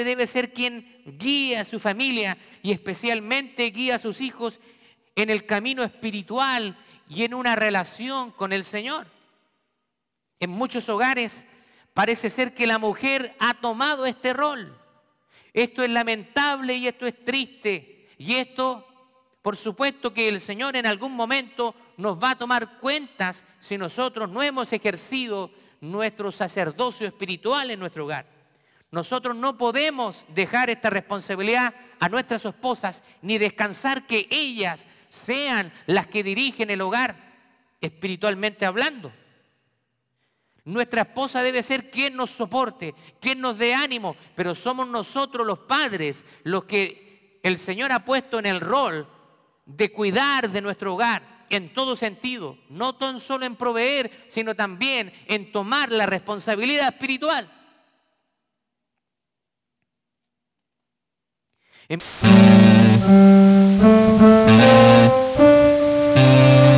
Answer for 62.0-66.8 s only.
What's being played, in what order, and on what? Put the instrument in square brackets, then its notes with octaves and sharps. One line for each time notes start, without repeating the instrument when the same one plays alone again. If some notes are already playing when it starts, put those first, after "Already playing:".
[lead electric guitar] A2 [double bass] G3
[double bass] G3
A3
A3
[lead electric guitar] A2
[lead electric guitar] A#2 [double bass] C4
[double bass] D4
D4
[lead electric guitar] C3